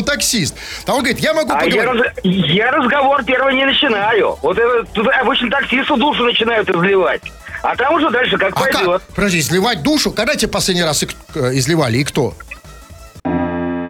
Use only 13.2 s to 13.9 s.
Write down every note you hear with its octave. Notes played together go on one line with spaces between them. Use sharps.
F2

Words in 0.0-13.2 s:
таксист. А он говорит, я могу А я, поговорить. раз- я разговор первый не начинаю. Вот это, тут обычно таксисту душу начинают изливать. А там уже дальше как А пойдет. как? Подожди, изливать душу? Когда тебе последний раз э, изливали и кто?